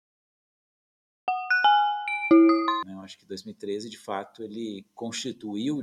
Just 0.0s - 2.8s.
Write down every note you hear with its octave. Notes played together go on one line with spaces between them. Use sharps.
F#5
F#6
G#5
D7
E4
D#6
C6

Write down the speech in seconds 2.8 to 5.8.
né? Eu acho que 2013, de fato, ele constituiu,